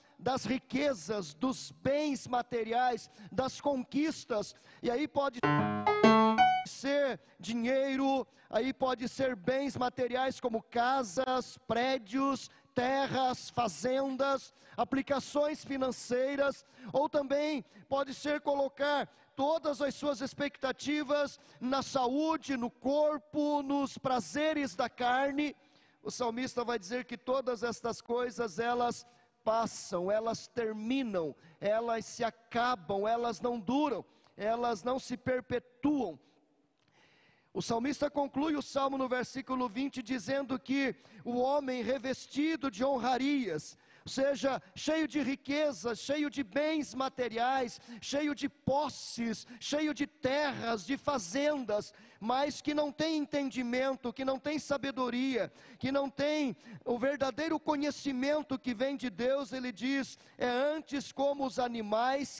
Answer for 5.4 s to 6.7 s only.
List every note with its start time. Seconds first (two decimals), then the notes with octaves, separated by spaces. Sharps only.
5.43 D3
5.58 G#2
5.87 G#4
6.03 A3
6.38 F#5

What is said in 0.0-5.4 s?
das riquezas, dos bens materiais, das conquistas. E aí pode